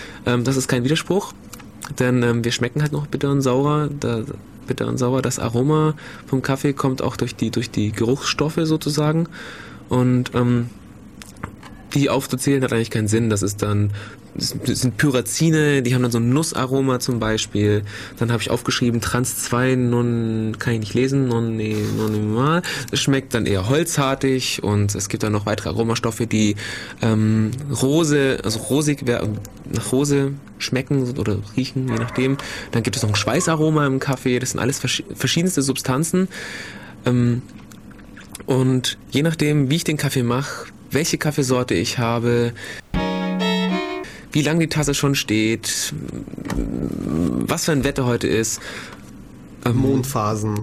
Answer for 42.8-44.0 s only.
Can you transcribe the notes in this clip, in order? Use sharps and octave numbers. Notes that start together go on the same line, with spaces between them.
F#3 C#4 D#4 A#4
A4 E5 A#5
D#4 F4 F#4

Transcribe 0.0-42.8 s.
Ähm, das ist kein Widerspruch, denn ähm, wir schmecken halt noch bitter und sauer. Da, bitter und sauer. Das Aroma vom Kaffee kommt auch durch die durch die Geruchsstoffe sozusagen und ähm, die aufzuzählen hat eigentlich keinen Sinn. Das ist dann das sind Pyrazine, die haben dann so ein Nussaroma zum Beispiel. Dann habe ich aufgeschrieben Trans 2, non, kann ich nicht lesen, non, nee, non mal. Es schmeckt dann eher holzhartig und es gibt dann noch weitere Aromastoffe, die ähm, Rose, also rosig, nach Rose schmecken oder riechen, je nachdem. Dann gibt es noch ein Schweißaroma im Kaffee. Das sind alles verschiedenste Substanzen. Ähm, und je nachdem, wie ich den Kaffee mache, welche Kaffeesorte ich habe,